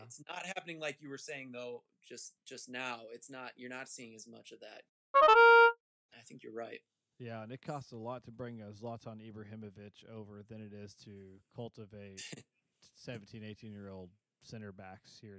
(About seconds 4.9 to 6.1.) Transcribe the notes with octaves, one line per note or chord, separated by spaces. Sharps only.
C#5
D#5
A4
A#4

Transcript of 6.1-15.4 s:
I think you're right. Yeah, and it costs a lot to bring a Zlatan Ibrahimovic over than it is to cultivate 17, 18 year old center backs here.